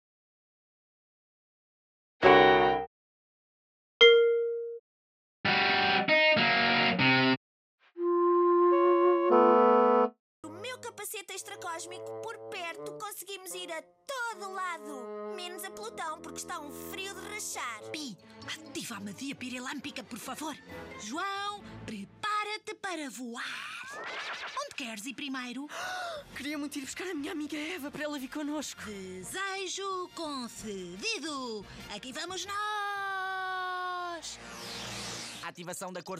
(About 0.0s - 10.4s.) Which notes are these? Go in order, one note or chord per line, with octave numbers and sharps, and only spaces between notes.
C2 D3 E4 F#4 A#4 C#5 G5 E7
A#4 C7
G3 F#4
D#4
F#3 A#3
C3
F4
C#5
A3 B3